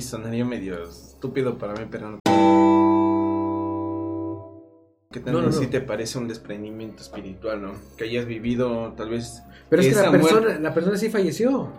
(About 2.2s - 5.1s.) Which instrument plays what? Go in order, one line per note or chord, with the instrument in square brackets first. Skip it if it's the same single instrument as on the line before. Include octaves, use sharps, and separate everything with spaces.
[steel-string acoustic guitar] G2 E4